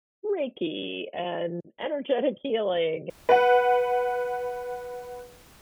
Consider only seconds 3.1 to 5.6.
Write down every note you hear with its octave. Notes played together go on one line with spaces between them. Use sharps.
B4 F#5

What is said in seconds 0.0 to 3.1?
Reiki and energetic healing